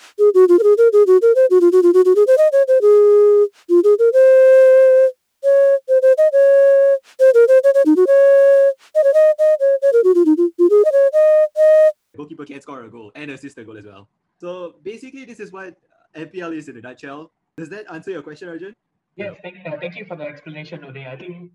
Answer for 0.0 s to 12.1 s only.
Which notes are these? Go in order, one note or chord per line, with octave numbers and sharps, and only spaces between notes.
G#4
F#4
F4
A#4
G#4
A#4
G#4
F#4
A#4
C5
F#4
F4
F#4
F4
F#4
F#4
G#4
C5
D#5
C#5
C5
G#4
F4
G#4
A#4
C5
C#5
C5
C5
D#5
C#5
C5
A#4
C5
C#5
C#5
D#4
F#4
C#5
D#5
C#5
D#5
D#5
C#5
C#5
A#4
F#4
F4
D#4
F4
F4
G#4
D#5
C#5
D#5
D#5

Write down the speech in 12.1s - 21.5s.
goalkeeper can score a goal and assist a goal as well. So basically, this is what FPL is in a nutshell. Does that answer your question, Arjun? Yes, thank, uh, thank you for the explanation, Uday. I think